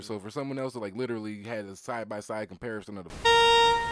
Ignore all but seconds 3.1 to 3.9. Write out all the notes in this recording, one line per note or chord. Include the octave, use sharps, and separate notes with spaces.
A#4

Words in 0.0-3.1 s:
So for someone else to like literally had a side by side comparison of the